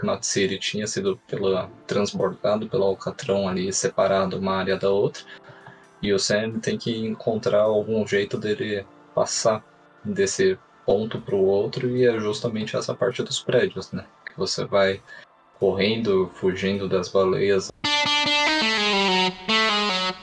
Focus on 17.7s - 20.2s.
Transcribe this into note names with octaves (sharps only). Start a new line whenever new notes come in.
D4
D4
D4
D#4
A3
G#3
G3
F#3
A3
G#3
F#3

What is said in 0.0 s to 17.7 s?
Knot City tinha sido pela, transbordado pelo Alcatrão ali, separado uma área da outra. E o Sam tem que encontrar algum jeito dele passar desse ponto para o outro, e é justamente essa parte dos prédios, né? Que você vai correndo, fugindo das baleias